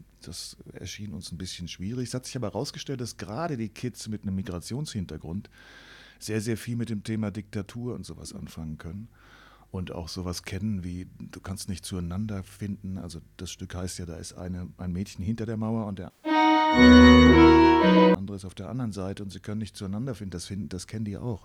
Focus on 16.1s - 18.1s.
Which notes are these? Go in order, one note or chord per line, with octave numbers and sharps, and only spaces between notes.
D#4 F#5
D#2 F#3 B3 C#6 F#6 A#6
E4 F#4 A#4
F#3 D#4 B4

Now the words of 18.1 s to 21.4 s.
andere ist auf der anderen Seite und sie können nicht zueinander finden. Das, finden, das kennen die auch.